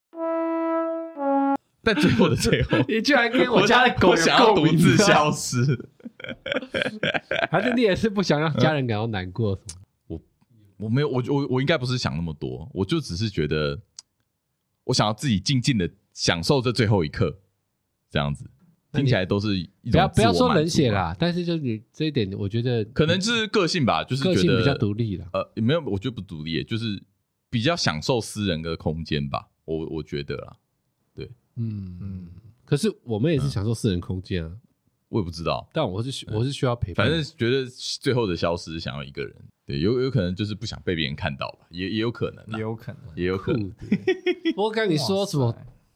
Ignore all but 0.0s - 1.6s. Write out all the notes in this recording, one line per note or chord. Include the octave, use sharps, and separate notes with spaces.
E4
C#4